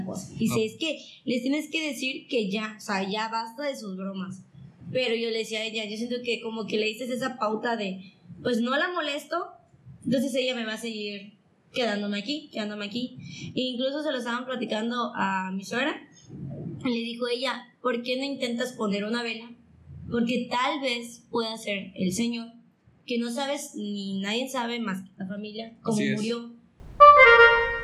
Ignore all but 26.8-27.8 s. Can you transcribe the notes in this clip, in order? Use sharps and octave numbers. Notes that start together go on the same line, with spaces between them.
D5
C5
A#4
A#4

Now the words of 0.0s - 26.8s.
cosa. Y si es que les tienes que decir que ya, o sea, ya basta de sus bromas. Pero yo le decía a ella, yo siento que como que le dices esa pauta de, pues no la molesto, entonces ella me va a seguir quedándome aquí, quedándome aquí. E incluso se lo estaban platicando a mi suegra. Le dijo ella, ¿por qué no intentas poner una vela? Porque tal vez pueda ser el Señor, que no sabes ni nadie sabe más que la familia cómo murió.